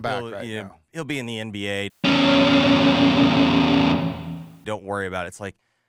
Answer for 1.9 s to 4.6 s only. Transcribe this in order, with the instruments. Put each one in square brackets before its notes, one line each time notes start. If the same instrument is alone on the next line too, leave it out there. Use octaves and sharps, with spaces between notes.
[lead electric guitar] E2 C#4